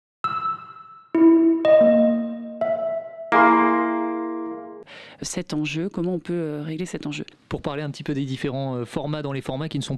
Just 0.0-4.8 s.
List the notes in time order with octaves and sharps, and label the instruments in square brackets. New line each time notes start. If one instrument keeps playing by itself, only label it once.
[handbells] E6
E4
D#5
A#3
E5
[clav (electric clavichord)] A#3 [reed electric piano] E4 G#4 C6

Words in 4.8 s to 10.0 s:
cet enjeu? Comment on peut régler cet enjeu? Pour parler un petit peu des différents euh, formats dans les formats qui ne sont